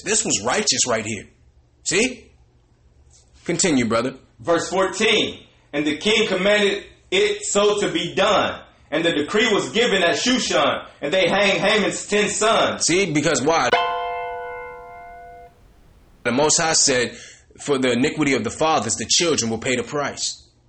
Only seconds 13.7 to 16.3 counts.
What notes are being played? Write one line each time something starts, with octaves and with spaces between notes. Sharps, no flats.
B4 F5 F#5 G#5 A5 C6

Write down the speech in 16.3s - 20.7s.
The Most High said, for the iniquity of the fathers, the children will pay the price.